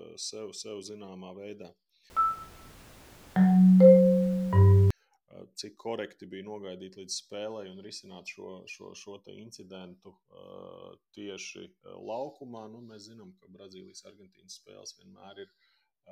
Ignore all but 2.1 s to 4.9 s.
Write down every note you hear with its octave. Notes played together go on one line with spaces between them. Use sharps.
E6
F#3
C5
G2